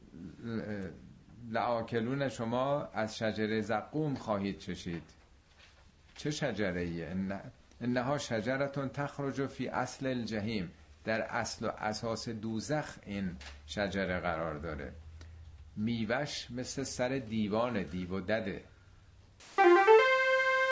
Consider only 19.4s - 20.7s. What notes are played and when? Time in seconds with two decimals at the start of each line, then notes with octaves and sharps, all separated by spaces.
19.58 G4
19.64 F4
19.76 G4
19.87 A4
19.99 C5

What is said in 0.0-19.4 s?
لعاکلون شما از شجره زقوم خواهید چشید. چه شجره ایه انها شجرتون تخرج فی اصل الجهیم در اصل و اساس دوزخ این شجره قرار داره. میوش مثل سر دیوان دیو و دده.